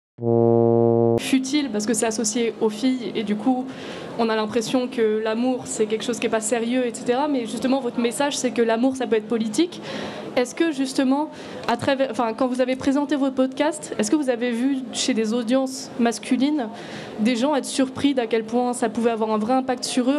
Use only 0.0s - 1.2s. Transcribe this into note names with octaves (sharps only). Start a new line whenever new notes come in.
A#2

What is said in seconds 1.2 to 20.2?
futile parce que c'est associé aux filles et du coup, on a l'impression que l'amour, c'est quelque chose qui n'est pas sérieux, etc. Mais justement, votre message, c'est que l'amour, ça peut être politique. Est-ce que justement, à travers, enfin, quand vous avez présenté votre podcast, est-ce que vous avez vu chez des audiences masculines des gens être surpris d'à quel point ça pouvait avoir un vrai impact sur eux